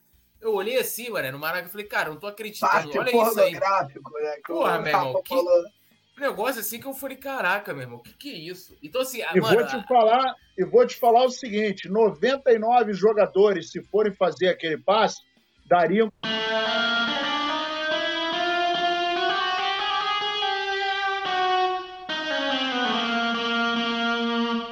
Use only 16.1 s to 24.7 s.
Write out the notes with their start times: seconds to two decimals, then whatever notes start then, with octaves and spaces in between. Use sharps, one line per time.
16.24 A3
16.65 A#3
17.08 D4
17.15 C#4
17.23 D4
17.49 D#4
17.91 E4
18.33 F4
18.75 F4
19.16 F#4
19.29 G4
19.40 F#4
19.58 G4
19.79 G#4
19.90 G4
20.00 G#4
20.21 G#4
20.42 G4
21.26 F#4
22.09 D#4
22.30 C#4
22.50 C4
22.72 B3
22.84 A3
22.93 A#3
23.35 A#3
23.76 A#3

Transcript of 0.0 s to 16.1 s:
Eu olhei assim, mano, no Maraca e falei, cara, não tô acreditando. Olha isso aí. Né, Porra, meu irmão. Que, negócio assim que eu falei, caraca, meu irmão, o que, que é isso? Então, assim, e mano, vou te falar, e vou te falar o seguinte: 99 jogadores, se forem fazer aquele passe, dariam